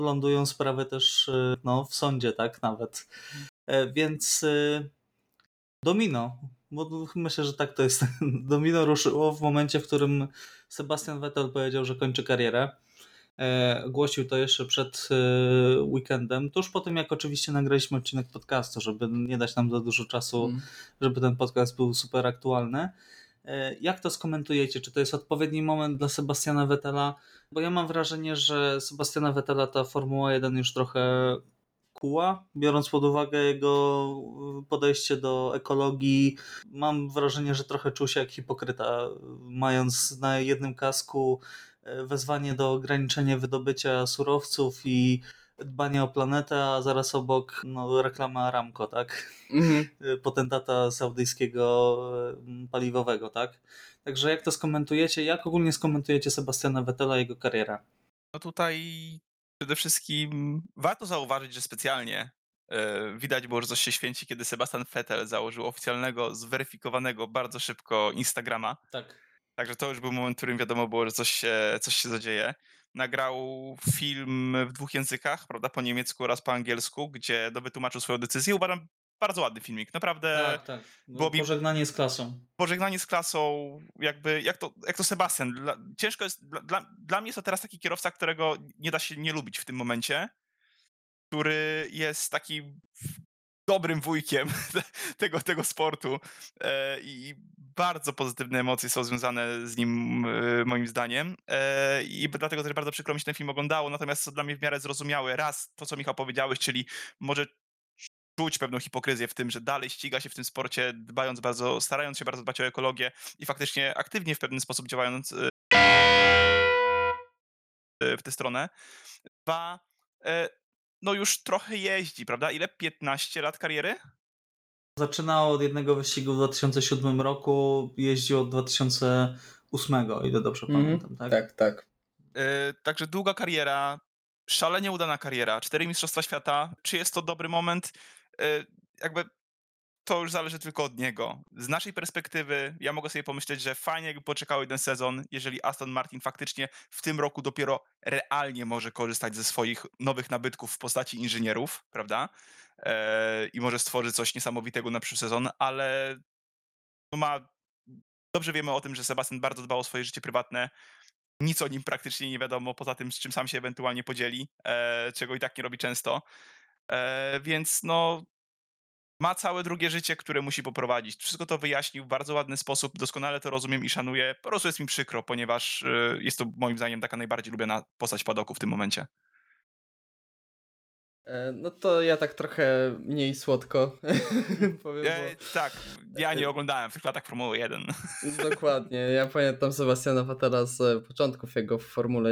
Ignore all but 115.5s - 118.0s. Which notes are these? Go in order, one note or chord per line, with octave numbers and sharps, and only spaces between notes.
B4 F5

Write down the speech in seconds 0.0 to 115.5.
lądują sprawy też e, no, w sądzie, tak nawet. Więc domino, bo myślę, że tak to jest. Domino ruszyło w momencie, w którym Sebastian Vettel powiedział, że kończy karierę. E, głosił to jeszcze przed e, weekendem, tuż po tym jak oczywiście nagraliśmy odcinek podcastu, żeby nie dać nam za dużo czasu, mm. żeby ten podcast był super aktualny. E, jak to skomentujecie? Czy to jest odpowiedni moment dla Sebastiana Vettela? Bo ja mam wrażenie, że Sebastiana Vettela ta Formuła 1 już trochę kuła, biorąc pod uwagę jego podejście do ekologii. Mam wrażenie, że trochę czuł się jak hipokryta, mając na jednym kasku E, wezwanie do ograniczenia wydobycia surowców i dbanie o planetę, a zaraz obok no, reklama Aramco, tak? Mhm. E, potentata saudyjskiego paliwowego, tak? Także jak to skomentujecie? Jak ogólnie skomentujecie Sebastiana Vettela i jego karierę? No tutaj przede wszystkim warto zauważyć, że specjalnie widać było, że coś się święci, kiedy Sebastian Vettel założył oficjalnego, zweryfikowanego bardzo szybko Instagrama. Tak Także to już był moment, w którym wiadomo było, że coś się, coś się zadzieje. Nagrał film w dwóch językach, prawda, po niemiecku oraz po angielsku, gdzie wytłumaczył swoją decyzję. Uważam, bardzo ładny filmik, naprawdę. Tak, tak. Było pożegnanie z klasą. Pożegnanie z klasą, jakby, jak to, jak to Sebastian. Dla, ciężko jest, dla, dla, dla mnie jest to teraz taki kierowca, którego nie da się nie lubić w tym momencie, który jest taki dobrym wujkiem tego, tego sportu e, i bardzo pozytywne emocje są związane z nim e, moim zdaniem e, i dlatego też bardzo przykro mi się ten film oglądało, natomiast co dla mnie w miarę zrozumiałe, raz to, co Michał powiedziałeś, czyli może czuć pewną hipokryzję w tym, że dalej ściga się w tym sporcie, dbając bardzo, starając się bardzo dbać o ekologię i faktycznie aktywnie w pewien sposób działając